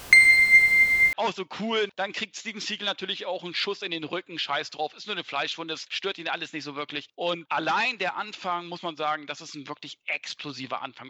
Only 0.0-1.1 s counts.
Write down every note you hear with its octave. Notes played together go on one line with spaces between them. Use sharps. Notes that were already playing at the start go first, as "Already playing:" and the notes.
C7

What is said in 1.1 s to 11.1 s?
Auch so cool. Dann kriegt Steven Siegel natürlich auch einen Schuss in den Rücken, scheiß drauf. Ist nur eine Fleischwunde, das stört ihn alles nicht so wirklich. Und allein der Anfang, muss man sagen, das ist ein wirklich explosiver Anfang.